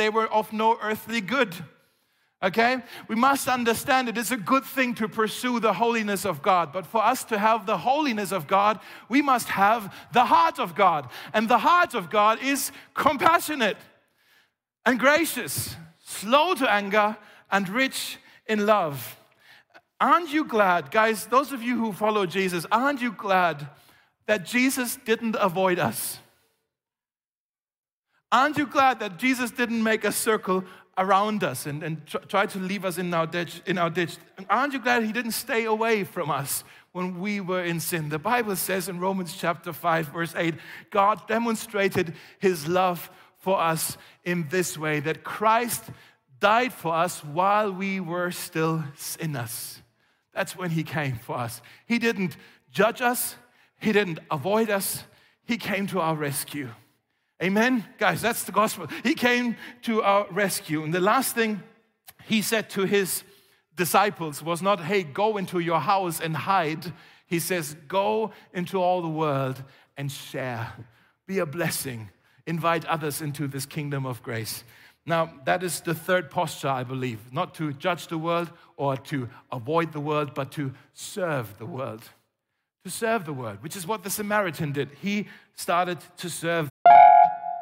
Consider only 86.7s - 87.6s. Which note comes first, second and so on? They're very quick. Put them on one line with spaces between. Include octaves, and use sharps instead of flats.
F5 G#5 F#5